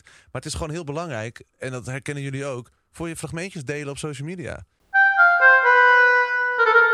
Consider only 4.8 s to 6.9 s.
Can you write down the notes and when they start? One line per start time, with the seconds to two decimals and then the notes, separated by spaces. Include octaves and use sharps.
4.94 G5
5.18 F5
5.41 C5
5.65 B4
6.59 A#4
6.66 A4
6.74 A#4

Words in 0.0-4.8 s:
Maar het is gewoon heel belangrijk. En dat herkennen jullie ook. Voor je fragmentjes delen op social media.